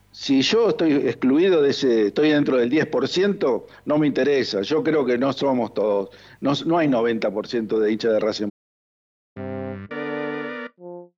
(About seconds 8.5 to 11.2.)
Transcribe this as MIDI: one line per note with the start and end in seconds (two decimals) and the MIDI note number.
9.37 9.86 43
9.37 9.71 48
9.91 10.51 50
9.91 10.67 59
9.91 10.67 70
9.91 10.67 74
10.80 11.02 53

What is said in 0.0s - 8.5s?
si yo estoy excluido de ese, estoy dentro del 10%, no me interesa. Yo creo que no somos todos, no, no hay 90% de hinchas de Racing